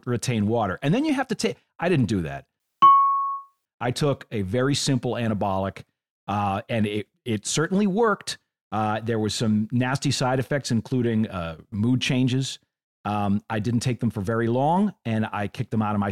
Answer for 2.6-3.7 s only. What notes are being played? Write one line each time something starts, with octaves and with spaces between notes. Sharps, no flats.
C#6